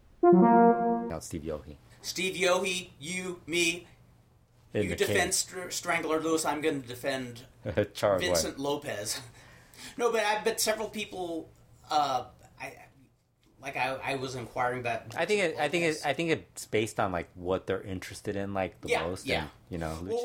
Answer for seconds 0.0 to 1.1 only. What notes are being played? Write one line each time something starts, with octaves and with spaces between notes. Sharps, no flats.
F4
F#3
A#3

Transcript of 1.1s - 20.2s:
out Steve Yohe. Steve Yohe, you, me, In you defend. Str- Strangler Lewis. I'm going to defend Vincent Lopez. no, but I bet several people. Uh, I like I, I was inquiring about. I think it, I think it, I think it's based on like what they're interested in, like the Yeah, most. yeah. And, you know, Well,